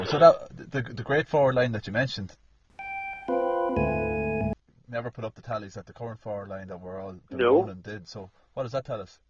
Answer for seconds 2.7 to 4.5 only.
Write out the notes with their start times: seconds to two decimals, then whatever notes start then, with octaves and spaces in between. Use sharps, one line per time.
2.79 G5
3.28 C4 F4 B4
3.77 D2 G#2 A3 G#5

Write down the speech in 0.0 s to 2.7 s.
So that the the great forward line that you mentioned